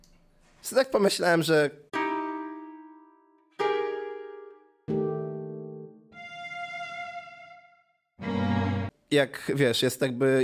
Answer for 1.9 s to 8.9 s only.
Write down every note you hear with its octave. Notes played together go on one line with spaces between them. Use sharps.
D#4 E4 G4
D#4 G4 G#4 A#4
D#3 A3 G4
F5
G2 B2 A#3 C#4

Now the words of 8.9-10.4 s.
jak, wiesz, jest jakby...